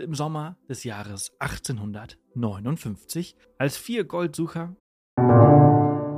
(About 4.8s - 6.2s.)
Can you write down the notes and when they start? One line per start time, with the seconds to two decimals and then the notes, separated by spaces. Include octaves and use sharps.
5.17 B2
5.29 A#2
5.41 D3